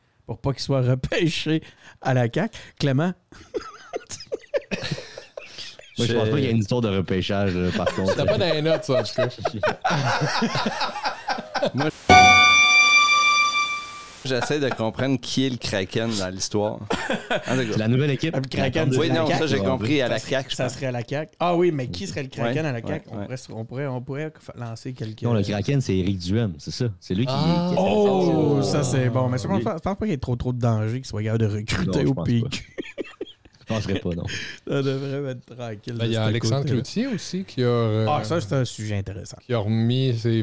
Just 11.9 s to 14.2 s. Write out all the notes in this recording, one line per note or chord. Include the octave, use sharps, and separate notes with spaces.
F#5 D6